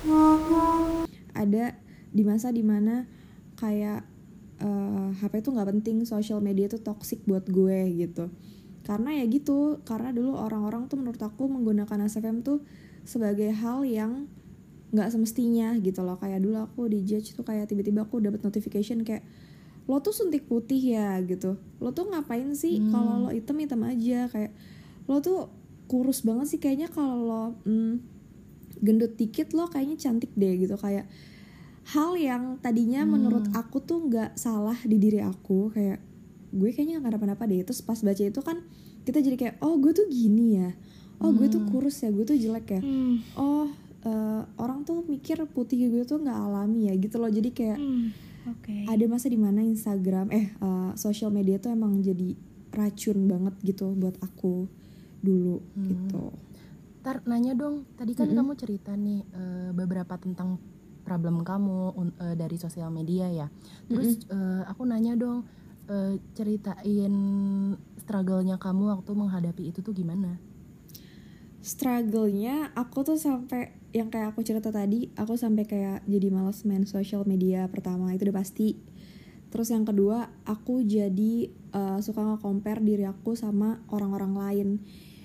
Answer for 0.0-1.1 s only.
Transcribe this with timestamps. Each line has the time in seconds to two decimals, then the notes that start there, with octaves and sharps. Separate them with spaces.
0.04 D#4
0.47 E4